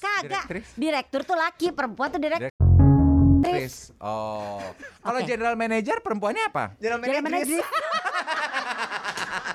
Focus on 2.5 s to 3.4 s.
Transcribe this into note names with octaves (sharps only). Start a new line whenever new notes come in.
F1
C#3 C#4
D#2
F1